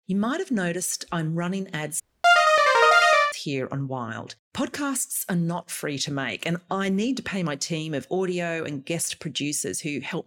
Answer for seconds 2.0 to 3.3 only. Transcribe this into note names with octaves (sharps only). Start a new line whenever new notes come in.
F5
D#5
D#5
D5
C5
A#4
D#5
F5
D#5
D5